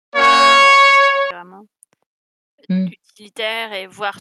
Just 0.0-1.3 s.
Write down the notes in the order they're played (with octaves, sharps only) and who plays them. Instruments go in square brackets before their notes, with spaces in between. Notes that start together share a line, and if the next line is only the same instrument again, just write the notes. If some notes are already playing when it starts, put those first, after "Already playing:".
[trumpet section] A#3 C#4 F#4 C#5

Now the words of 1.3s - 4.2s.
vraiment Mmh. utilitaire et voire